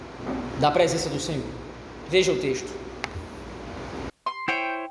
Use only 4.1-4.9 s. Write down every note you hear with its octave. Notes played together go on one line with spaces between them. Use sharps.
C6
E4 C5 C#5 G5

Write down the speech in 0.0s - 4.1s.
da presença do Senhor. Veja o texto.